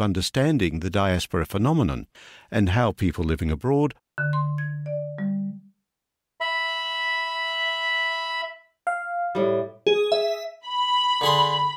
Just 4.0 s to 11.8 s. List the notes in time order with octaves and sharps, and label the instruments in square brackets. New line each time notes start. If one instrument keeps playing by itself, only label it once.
[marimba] D3
C6
G#6
D5
G3
[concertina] E5 B5
[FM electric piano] F5
[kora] A2 G3
[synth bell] G#4
E5
[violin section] B5
[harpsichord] D3 G#4 C6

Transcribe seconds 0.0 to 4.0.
understanding the diaspora phenomenon and how people living abroad